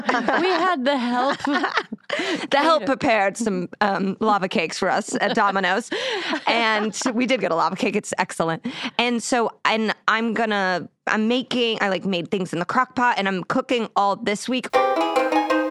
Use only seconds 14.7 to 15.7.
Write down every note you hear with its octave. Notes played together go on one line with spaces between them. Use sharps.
G#3 C4 G4
E4 G#4
D#3 C4
D#4 G#5
D#4 C5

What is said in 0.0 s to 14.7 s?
we had the help. the help prepared some um, lava cakes for us at Domino's, and we did get a lava cake. It's excellent. And so, and I'm gonna I'm making, I like made things in the crock pot and I'm cooking all this week.